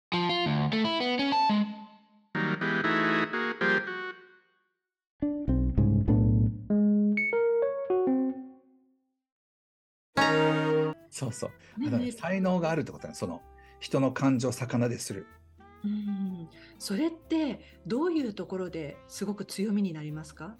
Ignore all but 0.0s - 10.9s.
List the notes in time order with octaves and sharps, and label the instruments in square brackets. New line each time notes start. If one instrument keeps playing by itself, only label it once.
[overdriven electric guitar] F3
F4
D2
A3
E4
B3
C#4
A5
G#3
[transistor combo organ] D#3 F#3 G3 A#3
E3 G#3 B3 G4
E3 A3 D#4 E4 F#4 G#4
A#3 F#4 G#4
F3 G3 A#3 G4 G#4 C5
F#4
[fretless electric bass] D4
B1 C4
C2 G#2 C#3 G#3
B1 A2 B3 D4
[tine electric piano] G#3
C#7
A#4
C#5
F#4
C4
[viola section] D#3 A#4 [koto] C#4 A#5 [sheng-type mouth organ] D#4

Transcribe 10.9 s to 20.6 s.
そうそう。ねね才能があるってことなんです。その人の感情を逆なでする。うんそれってどういうところですごく強みになりますか？